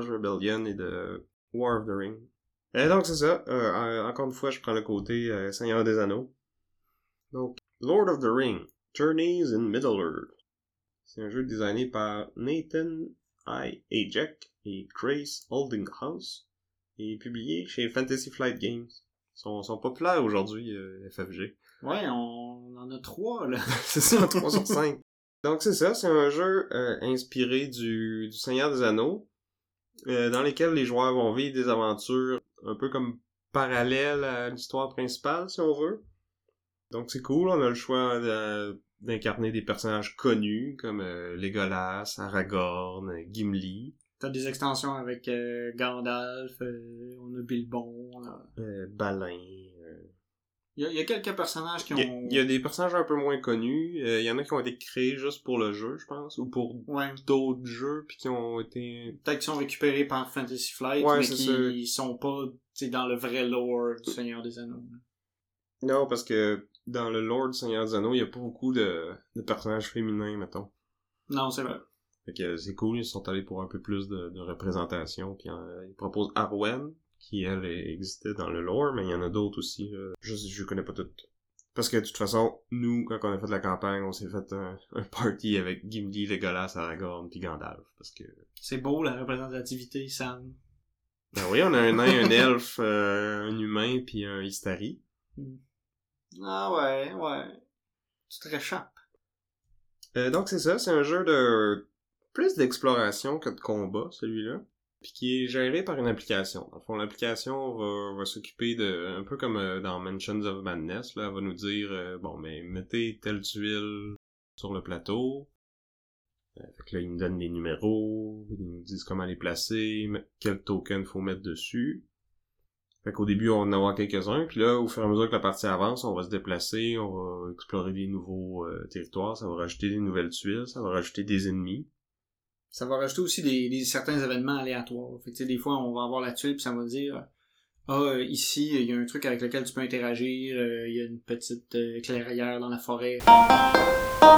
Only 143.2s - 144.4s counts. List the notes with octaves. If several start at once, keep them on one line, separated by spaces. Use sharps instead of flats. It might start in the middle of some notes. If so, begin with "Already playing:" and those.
A#3
C4
C5
D#4